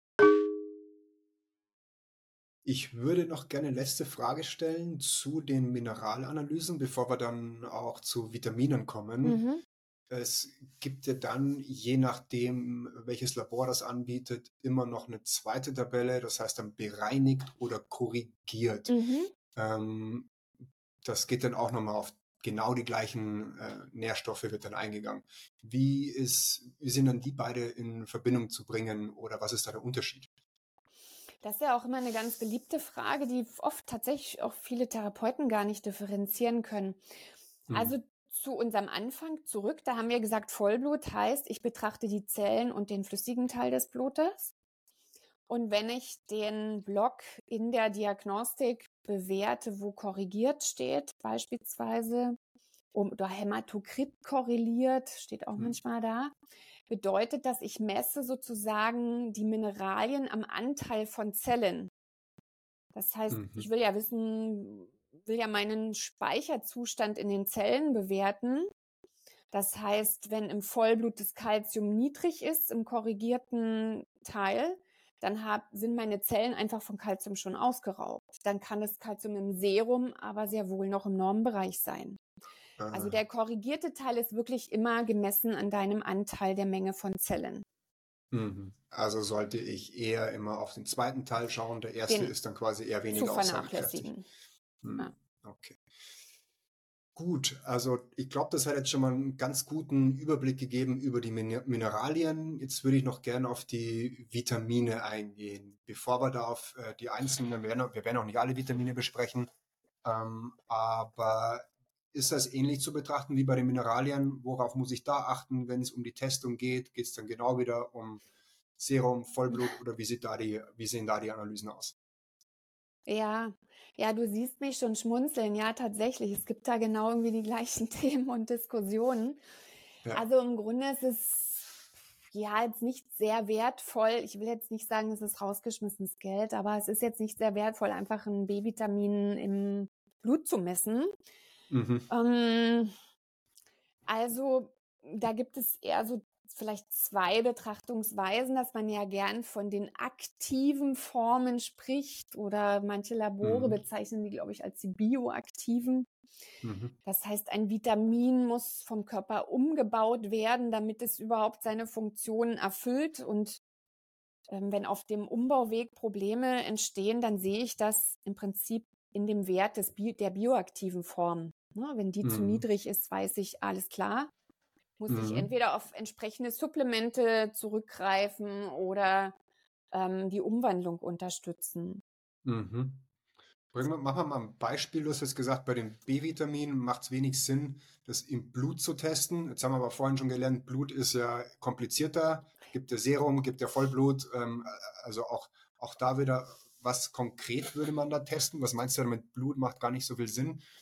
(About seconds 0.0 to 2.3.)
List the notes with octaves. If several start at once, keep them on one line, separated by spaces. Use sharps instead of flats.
D#4 G#4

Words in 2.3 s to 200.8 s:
ich würde noch gerne letzte Frage stellen zu den Mineralanalysen, bevor wir dann auch zu Vitaminen kommen. Mhm. es gibt ja dann, je nachdem, welches Labor das anbietet, immer noch eine zweite Tabelle, das heißt dann bereinigt oder korrigiert. Mhm. Ähm, das geht dann auch nochmal auf genau die gleichen äh, Nährstoffe wird dann eingegangen. Wie ist, wie sind dann die beide in Verbindung zu bringen oder was ist da der Unterschied? Das ist ja auch immer eine ganz beliebte Frage, die oft tatsächlich auch viele Therapeuten gar nicht differenzieren können. Hm. Also zu unserem Anfang zurück, da haben wir gesagt, Vollblut heißt, ich betrachte die Zellen und den flüssigen Teil des Blutes. Und wenn ich den Block in der Diagnostik bewerte, wo korrigiert steht, beispielsweise, oder Hämatokrit korreliert, steht auch mhm. manchmal da, bedeutet das, ich messe sozusagen die Mineralien am Anteil von Zellen. Das heißt, mhm. ich will ja wissen, will ja meinen Speicherzustand in den Zellen bewerten. Das heißt, wenn im Vollblut das Kalzium niedrig ist, im korrigierten Teil, dann hab, sind meine Zellen einfach von Kalzium schon ausgeraubt. Dann kann das Kalzium im Serum aber sehr wohl noch im Normenbereich sein. Also Aha. Also der korrigierte Teil ist wirklich immer gemessen an deinem Anteil der Menge von Zellen. Mhm. Also sollte ich eher immer auf den zweiten Teil schauen. Der erste den ist dann quasi eher weniger zu vernachlässigen. Hm. Ja. Okay. Gut, also ich glaube, das hat jetzt schon mal einen ganz guten Überblick gegeben über die Mineralien. Jetzt würde ich noch gerne auf die Vitamine eingehen. Bevor wir da auf äh, die einzelnen, wir werden, auch nicht alle Vitamine besprechen, ähm, aber ist das ähnlich zu betrachten wie bei den Mineralien? Worauf muss ich da achten, wenn es um die Testung geht? Geht es dann genau wieder um Serum, Vollblut oder wie, sieht da die, wie sehen da die Analysen aus? Ja, ja, du siehst mich schon schmunzeln. Ja, tatsächlich. Es gibt da genau irgendwie die gleichen Themen und Diskussionen. Ja. Also im Grunde ist es ja jetzt nicht sehr wertvoll. Ich will jetzt nicht sagen, es ist rausgeschmissenes Geld, aber es ist jetzt nicht sehr wertvoll, einfach ein B-Vitamin im Blut zu messen. Mhm. Ähm, also da gibt es eher so vielleicht zwei Betrachtungsweisen, dass man ja gern von den aktiven Formen spricht oder manche Labore mhm. bezeichnen die, glaube ich, als die bioaktiven. Mhm. Das heißt, ein Vitamin muss vom Körper umgebaut werden, damit es überhaupt seine Funktionen erfüllt. Und ähm, wenn auf dem Umbauweg Probleme entstehen, dann sehe ich das im Prinzip in dem Wert des Bi der bioaktiven Form. Ne, wenn die mhm. zu niedrig ist, weiß ich, alles klar, muss mhm. ich entweder auf entsprechende Supplemente zurückgreifen oder ähm, die Umwandlung unterstützen. Mhm. Machen wir mal ein Beispiel. Du hast jetzt gesagt, bei den B-Vitaminen macht es wenig Sinn, das im Blut zu testen. Jetzt haben wir aber vorhin schon gelernt, Blut ist ja komplizierter. Gibt ja Serum, gibt ja Vollblut. Ähm, also auch, auch da wieder, was konkret würde man da testen? Was meinst du damit? Blut macht gar nicht so viel Sinn.